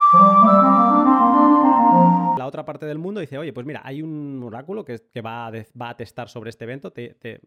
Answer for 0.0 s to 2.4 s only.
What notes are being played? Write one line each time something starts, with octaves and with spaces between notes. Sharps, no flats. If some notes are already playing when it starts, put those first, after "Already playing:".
Already playing: D6
F3
G3
A3
G3 E6
C4 D6
A#3
D4
C4 C6
A#3
D4
D4
C4 A#5
A#3
F3
A#5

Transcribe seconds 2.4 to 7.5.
la otra parte del mundo dicen, oye, pues mira, hay un oráculo que, va, a va, a testar sobre este evento. Te,